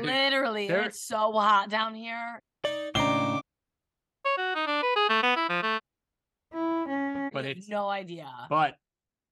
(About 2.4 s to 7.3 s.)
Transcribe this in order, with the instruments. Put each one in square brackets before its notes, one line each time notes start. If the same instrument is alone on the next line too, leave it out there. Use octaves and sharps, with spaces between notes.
[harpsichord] D#4 [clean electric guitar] D5
[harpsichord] C#2 D#3 C5 [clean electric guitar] A2 A#5 [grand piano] D4 G7 [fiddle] D6
[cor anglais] C#5
F#4
D#4
D4
B4
G#4
A3
B3
E4
F3
A3
[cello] E4
C#4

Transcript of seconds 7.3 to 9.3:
But you have it's- no idea. But